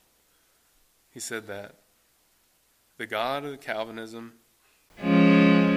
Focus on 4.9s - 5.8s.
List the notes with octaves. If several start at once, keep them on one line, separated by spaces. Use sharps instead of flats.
F3 G#3 C#4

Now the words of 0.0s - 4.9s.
he said that the God of Calvinism